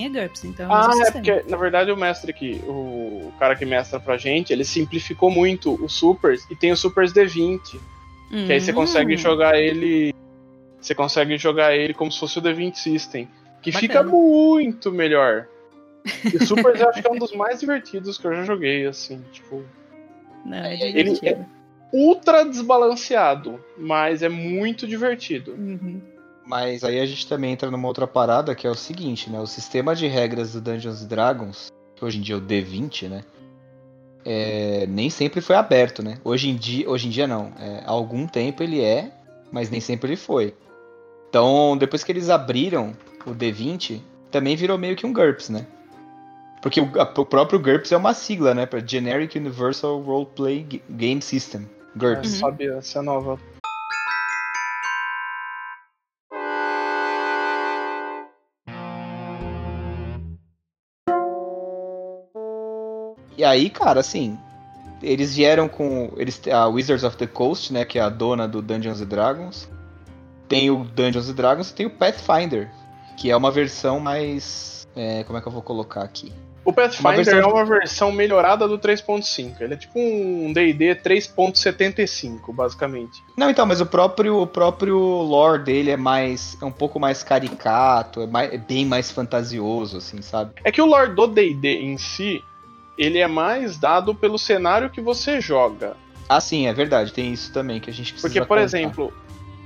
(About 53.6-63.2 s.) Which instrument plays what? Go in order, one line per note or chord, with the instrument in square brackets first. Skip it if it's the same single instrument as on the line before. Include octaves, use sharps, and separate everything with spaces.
[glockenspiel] A5 D#6 E6 D#7
F6 G#6 A6 C#7 D#7 E7
B5 E6 G6 G#6 B6
B6 C7 D#7
B5 A6 C#7 D7
B5 C6 G6 C#7 F7
[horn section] D4 F#4 G#4 B4 C5
[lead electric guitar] A#2 [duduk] F3
[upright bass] E2
[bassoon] F#3 [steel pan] F4
[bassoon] A3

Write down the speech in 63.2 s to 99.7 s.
E aí, cara, assim, eles vieram com eles a Wizards of the Coast, né, que é a dona do Dungeons and Dragons. Tem o Dungeons and Dragons e tem o Pathfinder, que é uma versão mais é, como é que eu vou colocar aqui? O Pathfinder Uma versão é uma versão melhorada do 3.5. Ele é tipo um D&D 3.75, basicamente. Não, então, mas o próprio o próprio lore dele é mais é um pouco mais caricato, é, mais- é bem mais fantasioso, assim, sabe? É que o lore do D&D em si, ele é mais dado pelo cenário que você joga. Ah, sim, é verdade, tem isso também que a gente precisa Porque, por contar. exemplo,